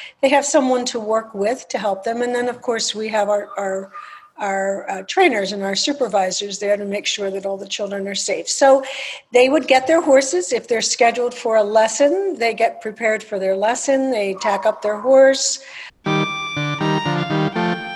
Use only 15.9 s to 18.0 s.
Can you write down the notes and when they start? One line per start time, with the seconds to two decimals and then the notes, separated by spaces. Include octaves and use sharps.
16.06 D#3 G3 D6
16.57 D3
16.80 D#3 G3 A#5
17.06 D3 F3
17.18 F5
17.30 D#3 G3
17.55 F3 A3 G5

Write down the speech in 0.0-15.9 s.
they have someone to work with to help them. And then, of course, we have our our our uh, trainers and our supervisors there to make sure that all the children are safe. So they would get their horses. If they're scheduled for a lesson, they get prepared for their lesson. They tack up their horse.